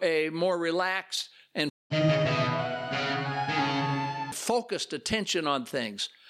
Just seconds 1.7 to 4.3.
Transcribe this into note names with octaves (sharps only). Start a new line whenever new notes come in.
D#3 D#5
C#3
B2 E5
F#5
C#3
G#5
D#3
C#3 A5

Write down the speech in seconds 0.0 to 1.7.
a more relaxed and